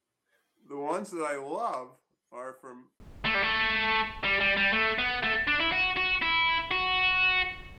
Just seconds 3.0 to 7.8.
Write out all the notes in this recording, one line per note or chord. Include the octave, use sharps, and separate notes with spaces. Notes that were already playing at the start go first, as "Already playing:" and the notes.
A3
G3
A3
G3
G3
G3
A3
B3
A3
D4
E4
F#4
F#4
E4
F#4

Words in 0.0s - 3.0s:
The ones that I love are from